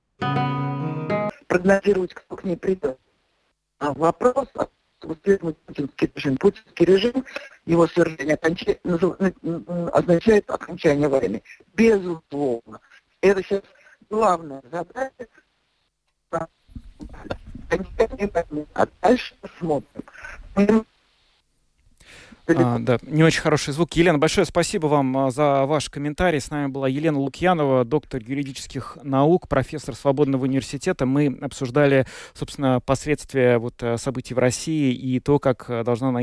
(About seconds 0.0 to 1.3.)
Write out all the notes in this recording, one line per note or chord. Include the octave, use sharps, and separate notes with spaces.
C#3 B3
B3
D#3
G#3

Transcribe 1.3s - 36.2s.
прогнозировать, кто к ней придет. А вопрос свергнуть путинский режим. Путинский режим, его свержение означает окончание войны. Безусловно. Это сейчас главная задача. А дальше посмотрим. А, да, не очень хороший звук. Елена, большое спасибо вам а, за ваш комментарий. С нами была Елена Лукьянова, доктор юридических наук, профессор Свободного университета. Мы обсуждали, собственно, последствия вот э, событий в России и то, как э, должна на